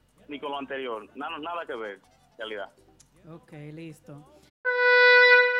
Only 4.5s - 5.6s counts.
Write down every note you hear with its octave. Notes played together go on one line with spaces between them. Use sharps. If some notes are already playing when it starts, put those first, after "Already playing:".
B4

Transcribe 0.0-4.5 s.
ni con lo anterior, nada, nada que ver, en realidad. Ok, listo.